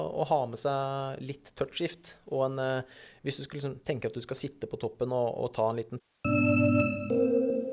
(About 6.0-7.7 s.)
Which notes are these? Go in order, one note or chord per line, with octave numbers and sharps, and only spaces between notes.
G#2 B2 D4 E6
A#3 C4